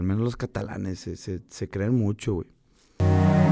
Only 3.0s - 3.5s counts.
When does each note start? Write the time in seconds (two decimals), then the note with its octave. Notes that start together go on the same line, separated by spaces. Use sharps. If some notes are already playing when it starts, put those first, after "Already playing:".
Already playing: F#2 D#3 F#3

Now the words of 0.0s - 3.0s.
Al menos los catalanes se, se, creen mucho, güey.